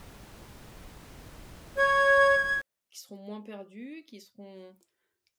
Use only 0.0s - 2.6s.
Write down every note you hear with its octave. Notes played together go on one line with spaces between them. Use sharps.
C#5 G#6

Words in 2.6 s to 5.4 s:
qui seront moins perdues, qui seront,